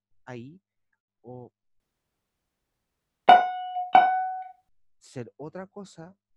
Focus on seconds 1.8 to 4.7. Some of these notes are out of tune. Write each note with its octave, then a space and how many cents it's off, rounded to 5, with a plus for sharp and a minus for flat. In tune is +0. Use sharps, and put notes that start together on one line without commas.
F#5 -15
F#5 +15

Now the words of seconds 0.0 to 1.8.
ahí o